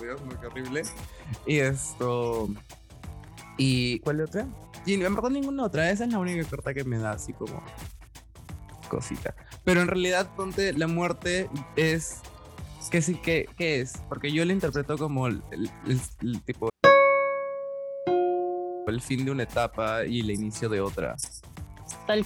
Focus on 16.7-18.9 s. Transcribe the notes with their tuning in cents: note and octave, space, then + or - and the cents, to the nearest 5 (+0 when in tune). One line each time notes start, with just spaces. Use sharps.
C#5 -5
F4 +35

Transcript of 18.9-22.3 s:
el fin de una etapa y el inicio de otra. Tal